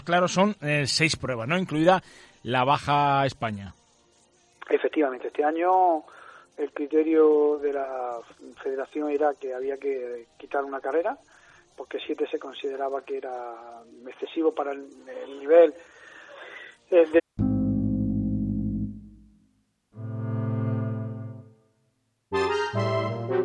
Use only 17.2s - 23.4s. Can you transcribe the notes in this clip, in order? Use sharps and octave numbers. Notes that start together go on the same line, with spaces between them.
A1 G#2 B2 C4
A2 C3
F#2 G4 A5 C6 D#6 A6
G#4 A#5 F6 G6
A2 G3 E5 C6
A#2
F#3 C4 F#4 G4